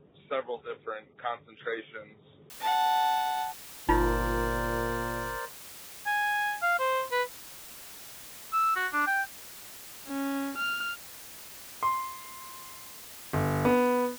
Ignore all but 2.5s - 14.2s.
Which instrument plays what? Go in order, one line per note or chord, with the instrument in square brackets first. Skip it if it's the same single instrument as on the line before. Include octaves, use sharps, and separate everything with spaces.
[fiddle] F#5 A5
[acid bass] G1 [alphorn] A#2 [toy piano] D#4 F4 [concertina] A#4 C5 D5
[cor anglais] G#5
F5
C5
B4
[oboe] E6
F#4
D4
G5
[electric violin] C#4
F6
[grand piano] C6
G1
B3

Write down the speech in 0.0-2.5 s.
several different concentrations.